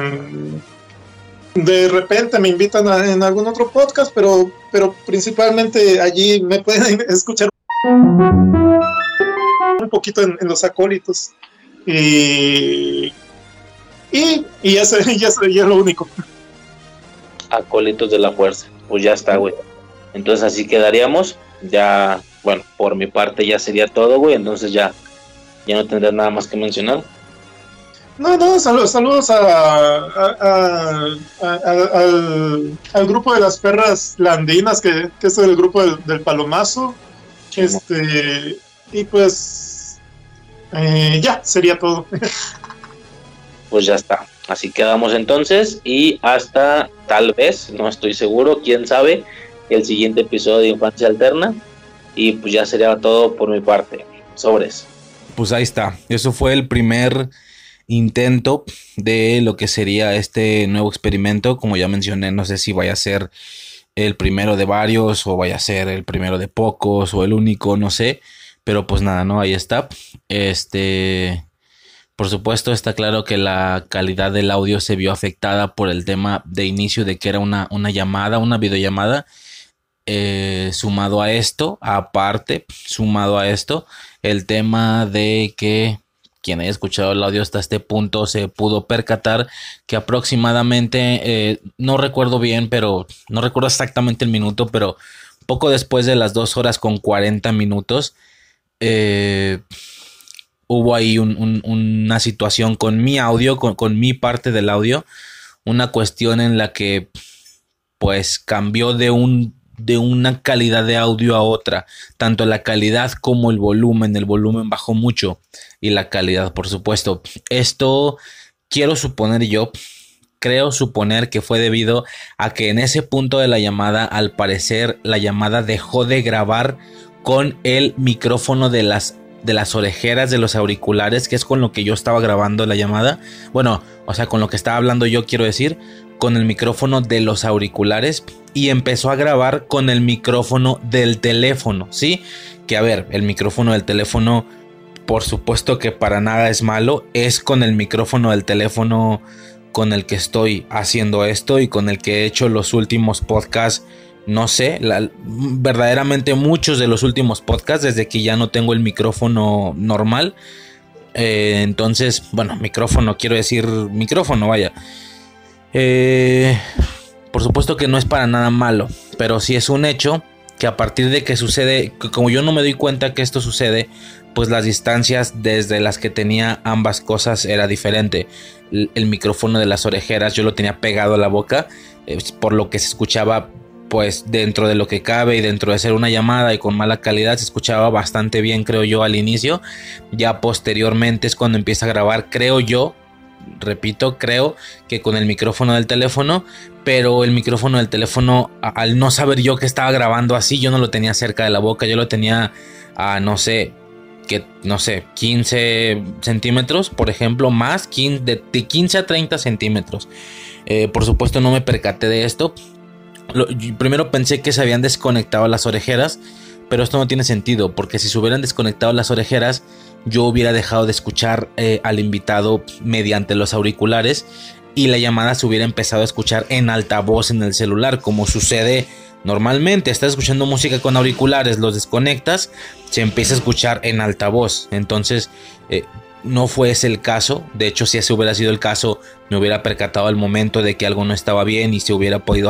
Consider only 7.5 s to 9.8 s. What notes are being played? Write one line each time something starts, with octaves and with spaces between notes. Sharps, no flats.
A#5
B3
F3
F#4
F#2
E4
E6
A6
G4
C6
F#4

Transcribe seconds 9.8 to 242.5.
un poquito en los acólitos. Y, y, y ya, ya, es lo único. Acólitos de la fuerza. Pues ya está, güey. Entonces así quedaríamos. Ya, bueno, por mi parte ya sería todo, güey. Entonces ya, ya no tendrás nada más que mencionar. No, no, saludos, saludos a, al, grupo de las perras landinas, que, es el grupo del, del palomazo. Este, y pues eh, ya, sería todo. pues ya está. Así quedamos entonces y hasta tal vez, no estoy seguro, quién sabe, el siguiente episodio de Infancia Alterna. Y pues ya sería todo por mi parte. Sobres. Pues ahí está. Eso fue el primer intento de lo que sería este nuevo experimento. Como ya mencioné, no sé si vaya a ser el primero de varios o vaya a ser el primero de pocos o el único, no sé. Pero pues nada, ¿no? Ahí está. Este. Por supuesto, está claro que la calidad del audio se vio afectada por el tema de inicio de que era una, una llamada, una videollamada. Eh, sumado a esto, aparte, sumado a esto, el tema de que quien haya escuchado el audio hasta este punto se pudo percatar que aproximadamente, eh, no recuerdo bien, pero no recuerdo exactamente el minuto, pero poco después de las dos horas con 40 minutos, eh, hubo ahí una situación con mi audio, con, mi parte del audio, una cuestión en la que pues cambió de un de una calidad de audio a otra, tanto la calidad como el volumen, el volumen bajó mucho y la calidad, por supuesto. Esto quiero suponer yo, creo suponer que fue debido a que en ese punto de la llamada, al parecer, la llamada dejó de grabar con el micrófono de las de las orejeras de los auriculares, que es con lo que yo estaba grabando la llamada. Bueno, o sea, con lo que estaba hablando yo quiero decir, con el micrófono de los auriculares y empezó a grabar con el micrófono del teléfono, ¿sí? Que a ver, el micrófono del teléfono, por supuesto que para nada es malo, es con el micrófono del teléfono con el que estoy haciendo esto y con el que he hecho los últimos podcasts no sé, verdaderamente muchos de los últimos podcasts desde que ya no tengo el micrófono normal. Eh, entonces, bueno, micrófono, quiero decir micrófono, vaya. Eh, por supuesto que no es para nada malo, pero sí es un hecho que a partir de que sucede, como yo no me doy cuenta que esto sucede, pues las distancias desde las que tenía ambas cosas era diferente. El, micrófono de las orejeras yo lo tenía pegado a la boca, por lo que se escuchaba pues dentro de lo que cabe y dentro de ser una llamada y con mala calidad se escuchaba bastante bien creo yo al inicio ya posteriormente es cuando empieza a grabar creo yo repito creo que con el micrófono del teléfono pero el micrófono del teléfono al no saber yo que estaba grabando así yo no lo tenía cerca de la boca yo lo tenía a no sé que no sé 15 centímetros por ejemplo más de, 15 a 30 centímetros. Eh, por supuesto no me percaté de esto. Primero pensé que se habían desconectado las orejeras, pero esto no tiene sentido, porque si se hubieran desconectado las orejeras, yo hubiera dejado de escuchar eh, al invitado mediante los auriculares y la llamada se hubiera empezado a escuchar en altavoz en el celular, como sucede normalmente. Estás escuchando música con auriculares, los desconectas, se empieza a escuchar en altavoz. Entonces, eh, no fue ese el caso. De hecho, si ese hubiera sido el caso, me hubiera percatado al momento de que algo no estaba bien y se hubiera podido